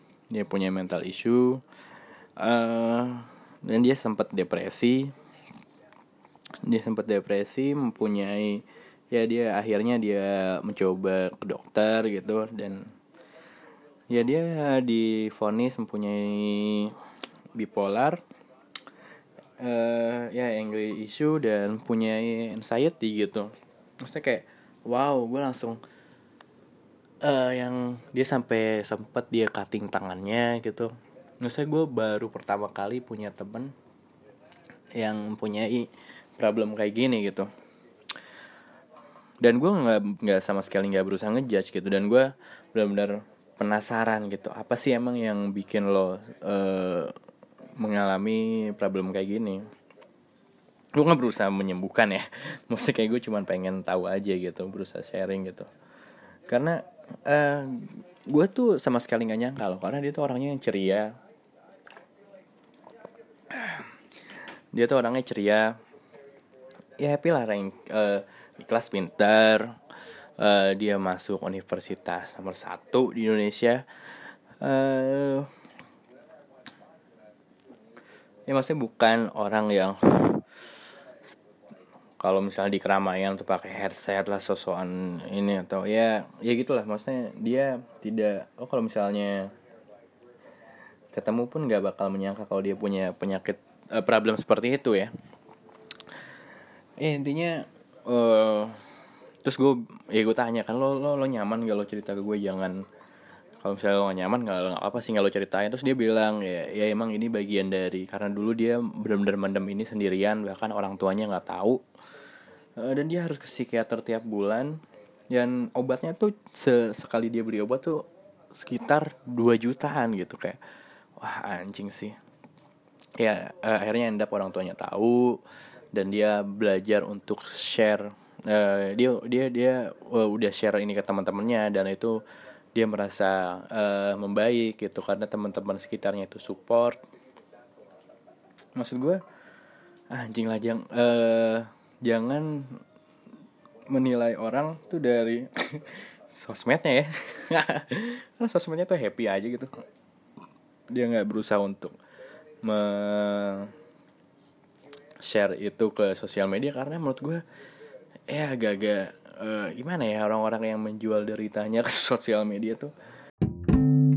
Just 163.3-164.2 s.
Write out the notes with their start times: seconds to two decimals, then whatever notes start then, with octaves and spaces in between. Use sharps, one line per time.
163.42 F2
163.68 D3 C4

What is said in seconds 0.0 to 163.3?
Dia punya mental issue eh dan dia sempat depresi. Dia sempat depresi mempunyai ya dia akhirnya dia mencoba ke dokter gitu dan ya dia divonis mempunyai bipolar eh ya angry issue dan punyai anxiety gitu. Maksudnya kayak wow gue langsung eh yang dia sampai sempat dia cutting tangannya gitu. Maksudnya gue baru pertama kali punya temen yang mempunyai problem kayak gini gitu. Dan gue nggak nggak sama sekali nggak berusaha ngejudge gitu. Dan gue benar-benar penasaran gitu. Apa sih emang yang bikin lo eh, mengalami problem kayak gini? Gue nggak berusaha menyembuhkan ya. Maksudnya kayak gue cuman pengen tahu aja gitu berusaha sharing gitu. Karena eh gue tuh sama sekali nggak nyangka loh karena dia tuh orangnya yang ceria. Dia tuh orangnya ceria. Ya happy lah rank di kelas pintar Eh, dia masuk universitas nomor satu di Indonesia. Eh ya maksudnya bukan orang yang kalau misalnya di keramaian tuh pakai headset lah sosokan ini atau ya ya gitulah. Maksudnya dia tidak oh kalau misalnya ketemu pun nggak bakal menyangka kalau dia punya penyakit eh, problem seperti itu ya. Eh intinya eh terus gue ya gue tanya kan lo lo lo nyaman gak lo cerita ke gue jangan. Kalau misalnya lo gak nyaman gak, gak apa sih gak lo ceritain. Terus dia bilang ya ya emang ini bagian dari karena dulu dia benar-benar mendem ini sendirian bahkan orang tuanya nggak tahu. Eh, dan dia harus ke psikiater tiap bulan. Dan obatnya tuh se- sekali dia beli obat tuh sekitar 2 jutaan gitu kayak wah anjing sih. Ya eh, akhirnya end up orang tuanya tahu dan dia belajar untuk share Eh, dia dia dia eh, udah share ini ke teman-temannya dan itu dia merasa eh, membaik gitu karena teman-teman sekitarnya itu support. Maksud gue anjing lah jang eh, jangan menilai orang tuh dari sosmednya ya. Karena sosmednya tuh happy aja gitu. Dia nggak berusaha untuk share itu ke sosial media karena menurut gue ya agak-agak eh, gimana ya orang-orang yang menjual deritanya ke sosial media tuh